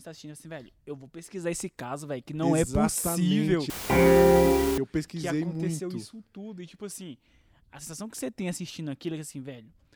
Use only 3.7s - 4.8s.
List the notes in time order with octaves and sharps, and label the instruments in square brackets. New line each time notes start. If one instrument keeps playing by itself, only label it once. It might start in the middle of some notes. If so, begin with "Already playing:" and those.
[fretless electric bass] C#2 [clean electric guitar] C#3 [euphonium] F3 [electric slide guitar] G4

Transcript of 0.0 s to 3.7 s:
tá assistindo assim, velho, eu vou pesquisar esse caso, velho, que não é possível Exatamente,